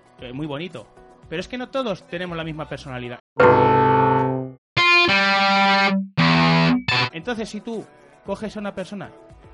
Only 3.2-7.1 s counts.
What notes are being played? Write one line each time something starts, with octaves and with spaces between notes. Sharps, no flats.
C#2 G#2 C3 F#4 A4 B4
F4
G3
E2
B2 A5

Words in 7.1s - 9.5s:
Entonces, si tú coges a una persona